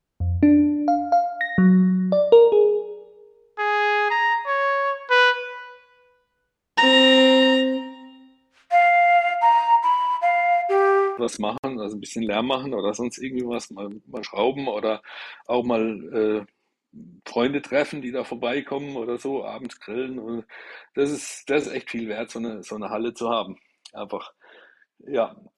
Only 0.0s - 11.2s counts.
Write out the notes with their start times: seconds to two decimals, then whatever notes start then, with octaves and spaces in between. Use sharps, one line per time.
0.20 F2
0.43 D4
0.88 F5
1.12 F5
1.41 A#6
1.58 F#3
2.12 D5
2.32 A#4
2.52 G#4
3.59 G#4
4.11 A#5
4.47 C#5
5.11 B4
6.78 C4 A#5
8.72 F5
9.42 A#5
9.83 B5
10.22 F5
10.69 G4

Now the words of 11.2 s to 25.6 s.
was machen, also ein bisschen Lärm machen oder sonst irgendwie was, mal, mal schrauben oder auch mal äh, Freunde treffen, die da vorbeikommen oder so, abends grillen. Und das ist, das ist echt viel wert, so eine, so eine Halle zu haben. Einfach. Ja.